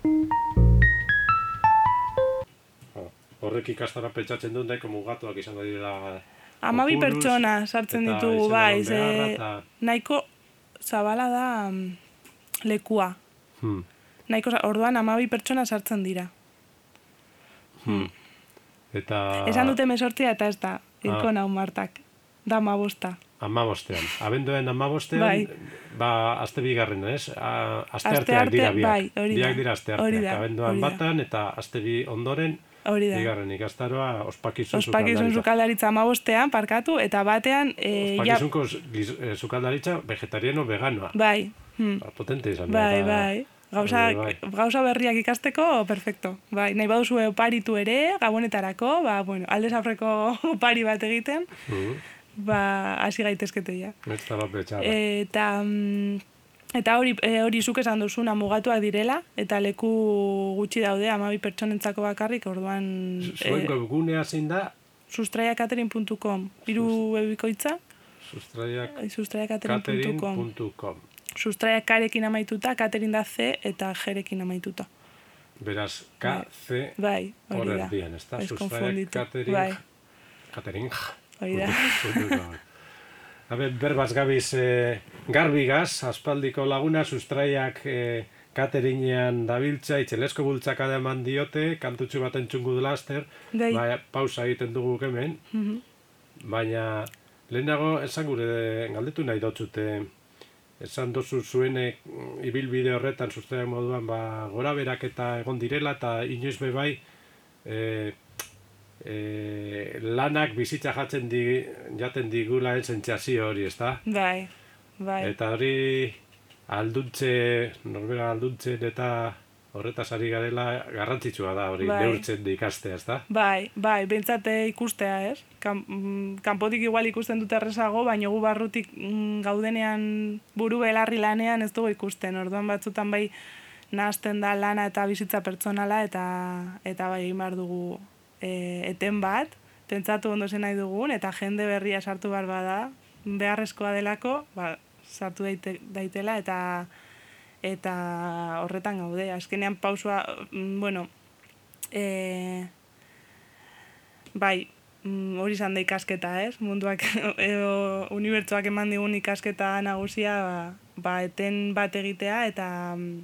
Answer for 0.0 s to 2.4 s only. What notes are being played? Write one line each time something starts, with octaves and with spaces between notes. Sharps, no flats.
D#4
A#5
A#1
A#6
G#6
E6
A5
B5
C5